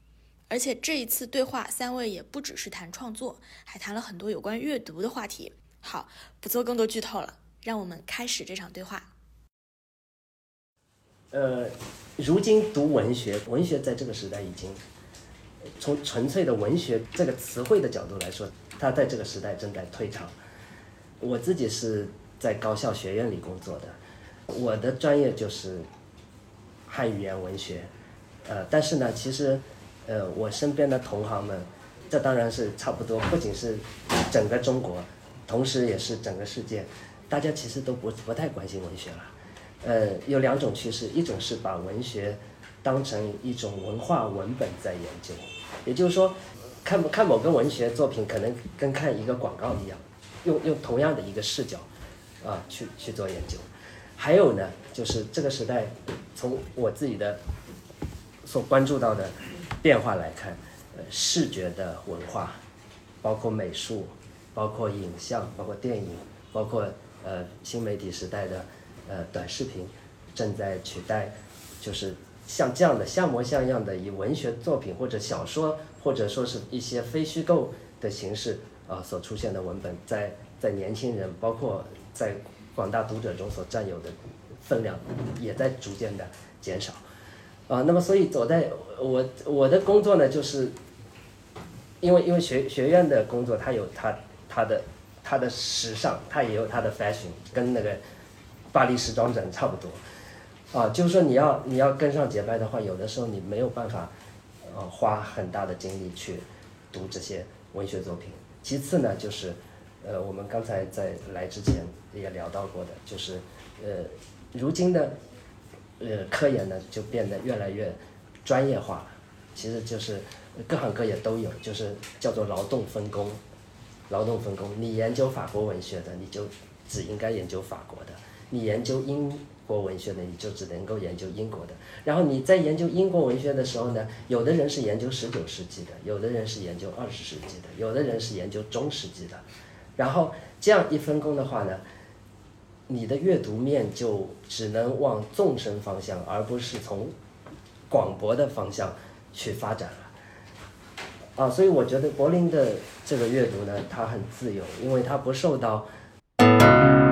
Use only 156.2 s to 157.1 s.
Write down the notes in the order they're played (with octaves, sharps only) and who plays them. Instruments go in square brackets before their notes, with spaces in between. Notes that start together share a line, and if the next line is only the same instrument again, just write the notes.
[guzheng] A2 [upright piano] B3
[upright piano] C#2 [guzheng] B2
[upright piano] C#3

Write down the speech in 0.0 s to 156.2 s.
而且这一次对话，三位也不只是谈创作，还谈了很多有关阅读的话题。好，不做更多剧透了，让我们开始这场对话。呃，如今读文学，文学在这个时代已经从纯粹的文学这个词汇的角度来说，它在这个时代正在退场。我自己是在高校学院里工作的，我的专业就是汉语言文学，呃，但是呢，其实。呃，我身边的同行们，这当然是差不多，不仅是整个中国，同时也是整个世界，大家其实都不不太关心文学了。呃，有两种趋势，一种是把文学当成一种文化文本在研究，也就是说，看看某个文学作品，可能跟看一个广告一样，用用同样的一个视角啊去去做研究。还有呢，就是这个时代，从我自己的所关注到的。变化来看，呃，视觉的文化，包括美术，包括影像，包括电影，包括呃新媒体时代的呃短视频，正在取代，就是像这样的像模像样的以文学作品或者小说或者说是一些非虚构的形式啊所出现的文本，在在年轻人包括在广大读者中所占有的分量，也在逐渐的减少。啊，那么所以走在我我的工作呢，就是因为因为学学院的工作，它有它它的 它的时尚，它也有它的 fashion，跟那个 巴黎时装展差不多。啊，就是说你要你要跟上节拍的话，有的时候你没有办法，呃，花很大的精力去读这些文学作品。其次呢，就是呃，我们刚才在来之前也聊到过的，就是呃，如今的。呃，科研呢就变得越来越专业化了，其实就是各行各业都有，就是叫做劳动分工。劳动分工，你研究法国文学的，你就只应该研究法国的；你研究英国文学的，你就只能够研究英国的。然后你在研究英国文学的时候呢，有的人是研究十九世纪的，有的人是研究二十世纪的，有的人是研究中世纪的，然后这样一分工的话呢，你的阅读面就只能往纵深方向，而不是从广博的方向去发展了。啊，所以我觉得柏林的这个阅读呢，它很自由，因为它不受到